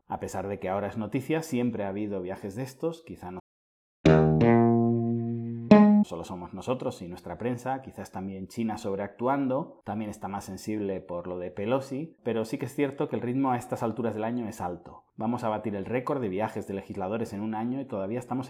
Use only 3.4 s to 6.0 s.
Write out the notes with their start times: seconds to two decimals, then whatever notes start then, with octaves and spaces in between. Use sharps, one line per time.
4.06 D#2
4.41 A#2
5.71 G#3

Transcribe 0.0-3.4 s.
A pesar de que ahora es noticia, siempre ha habido viajes de estos, quizá no